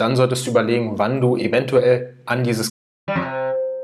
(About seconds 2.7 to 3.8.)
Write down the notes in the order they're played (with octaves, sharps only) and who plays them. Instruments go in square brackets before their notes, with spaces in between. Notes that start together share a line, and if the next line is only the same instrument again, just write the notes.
[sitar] G3
F2
C3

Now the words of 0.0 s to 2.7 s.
dann solltest du überlegen, wann du eventuell an dieses